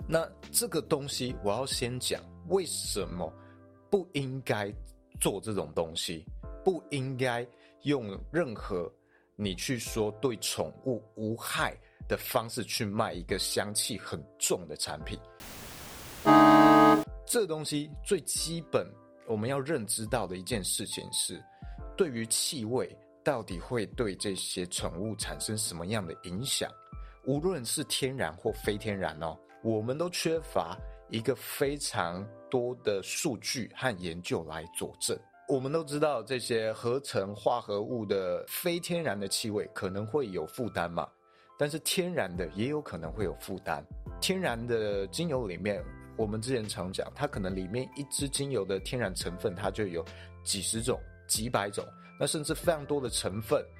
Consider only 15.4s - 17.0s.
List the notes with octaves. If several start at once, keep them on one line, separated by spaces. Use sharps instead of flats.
D3 A3 D#4 G#4